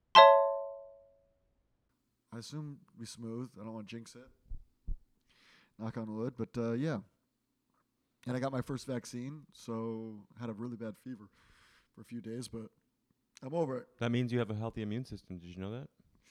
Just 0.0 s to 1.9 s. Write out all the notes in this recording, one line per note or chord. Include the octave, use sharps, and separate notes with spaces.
C#5 E5 A5 C6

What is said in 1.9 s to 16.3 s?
I assume it'll be smooth. I don't want to jinx it. Knock on wood, but uh, yeah. And I got my first vaccine, so had a really bad fever for a few days, but I'm over it. That means you have a healthy immune system. Did you know that?